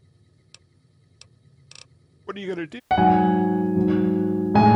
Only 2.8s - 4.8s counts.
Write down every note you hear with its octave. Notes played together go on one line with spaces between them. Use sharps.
F#5
G#2 F#3 G#5
G#2 F#3
A2 G#3 G#5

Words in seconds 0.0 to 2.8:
What are you going to